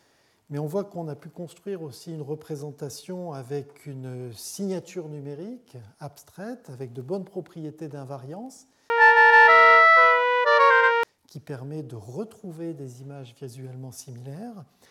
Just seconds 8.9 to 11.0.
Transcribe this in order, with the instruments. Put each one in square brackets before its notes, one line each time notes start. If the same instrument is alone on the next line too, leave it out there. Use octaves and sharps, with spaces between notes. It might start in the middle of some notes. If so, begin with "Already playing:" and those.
Already playing: [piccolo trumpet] A#4
[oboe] A5
A5
A5
E5
[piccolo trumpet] B4
[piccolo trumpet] A#4 [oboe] D5
[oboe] C#5
C5
C5